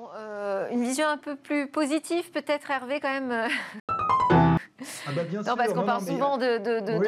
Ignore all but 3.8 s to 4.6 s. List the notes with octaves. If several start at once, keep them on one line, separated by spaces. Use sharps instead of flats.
E6
D#6
C6
B5
E2 C3 E3 F#5 A5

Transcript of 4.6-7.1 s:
ah bah bien non, Parce qu'on parle souvent de, de, de, oui.